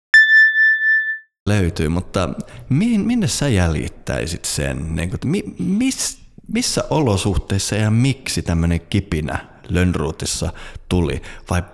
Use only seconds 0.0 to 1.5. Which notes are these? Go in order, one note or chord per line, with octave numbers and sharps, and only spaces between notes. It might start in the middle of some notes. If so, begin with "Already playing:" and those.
A6